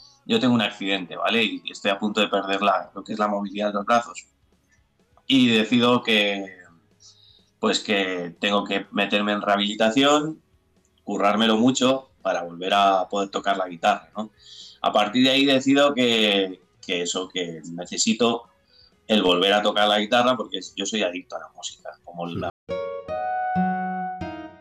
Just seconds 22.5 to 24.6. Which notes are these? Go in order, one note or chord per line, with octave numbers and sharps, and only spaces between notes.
A#4 C#5
D#5 F#5
F#3
D#4 E4 F5